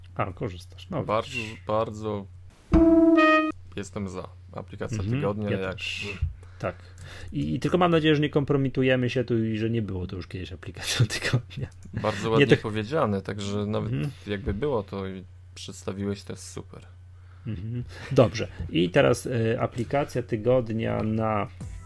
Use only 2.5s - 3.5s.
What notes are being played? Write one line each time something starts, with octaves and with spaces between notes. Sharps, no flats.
D#4 E4
D#5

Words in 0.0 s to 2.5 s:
A, korzystasz. No, bardzo, bardzo